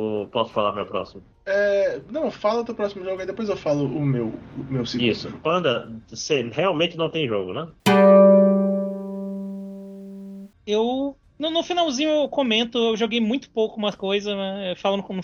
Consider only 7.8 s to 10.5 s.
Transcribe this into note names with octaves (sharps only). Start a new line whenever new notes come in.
G3 F#4 G#4